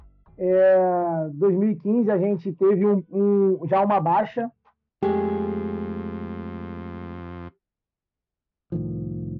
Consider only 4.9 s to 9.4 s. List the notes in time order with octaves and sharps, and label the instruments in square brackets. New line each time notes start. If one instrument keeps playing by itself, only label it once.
[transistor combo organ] F2 [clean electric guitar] G#3 A3 G#4 [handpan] G4
[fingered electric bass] C2 A2 D#3 F3